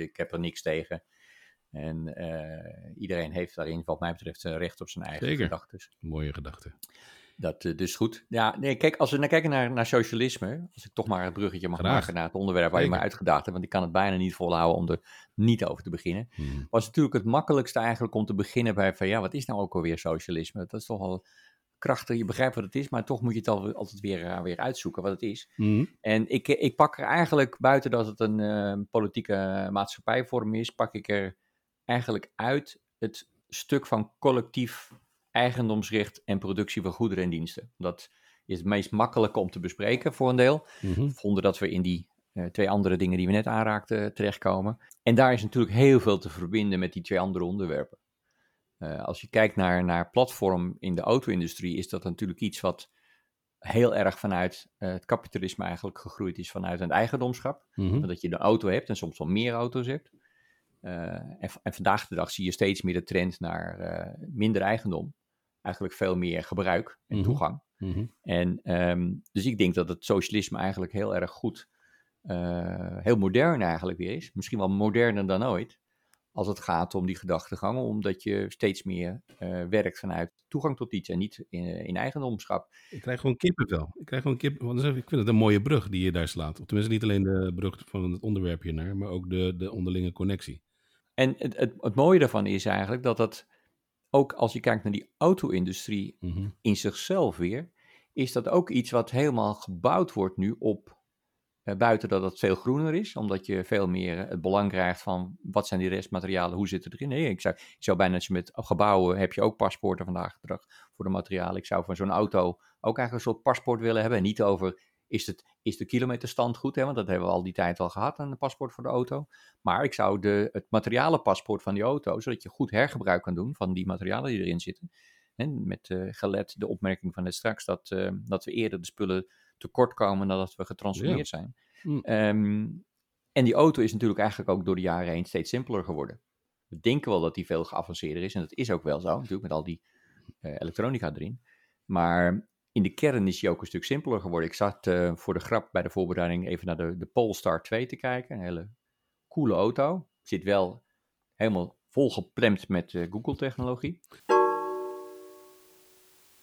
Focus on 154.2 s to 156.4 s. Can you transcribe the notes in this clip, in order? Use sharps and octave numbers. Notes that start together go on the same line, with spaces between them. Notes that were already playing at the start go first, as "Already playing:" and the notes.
D#4 F#4 A#4 D5 A5 C#6